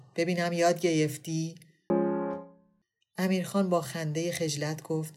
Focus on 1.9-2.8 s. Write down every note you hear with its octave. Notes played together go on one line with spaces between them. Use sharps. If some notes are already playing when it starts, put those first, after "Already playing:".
Already playing: F3 G#3 C#4